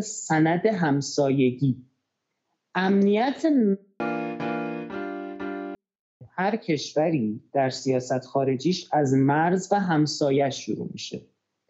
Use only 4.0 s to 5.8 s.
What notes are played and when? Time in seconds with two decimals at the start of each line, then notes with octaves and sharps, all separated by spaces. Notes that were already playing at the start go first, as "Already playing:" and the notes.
Already playing: E3 A#3 D4 F4
4.40 E3 A#3 D4 F4
4.90 G3 D4 F4
5.40 G3 D4 F4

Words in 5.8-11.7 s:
هر کشوری در سیاست خارجیش از مرز و همسایش شروع میشه.